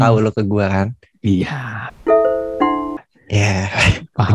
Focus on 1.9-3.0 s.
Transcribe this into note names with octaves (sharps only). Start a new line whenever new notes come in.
E4 A4 E5
C5
D4 E4 F#5 C6